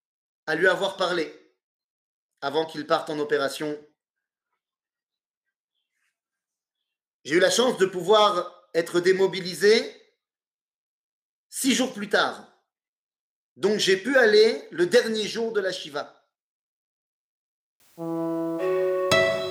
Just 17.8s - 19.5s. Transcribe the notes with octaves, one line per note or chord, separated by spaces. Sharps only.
E3
F#4 C#5
E5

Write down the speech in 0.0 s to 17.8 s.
à lui avoir parlé avant qu'il parte en opération. J'ai eu la chance de pouvoir être démobilisé six jours plus tard. Donc j'ai pu aller le dernier jour de la Shiva.